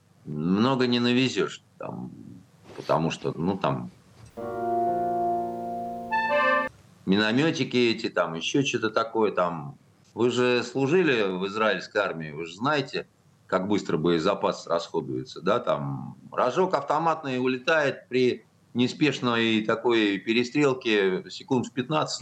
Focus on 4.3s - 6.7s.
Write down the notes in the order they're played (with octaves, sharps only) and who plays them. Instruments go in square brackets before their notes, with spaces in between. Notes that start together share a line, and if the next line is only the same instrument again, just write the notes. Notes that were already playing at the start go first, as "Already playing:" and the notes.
[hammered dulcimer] A#2 F#4
F3
[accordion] A5
[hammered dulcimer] C4 [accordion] C5 D5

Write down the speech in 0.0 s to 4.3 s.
много не навезешь, там, потому что, ну, там,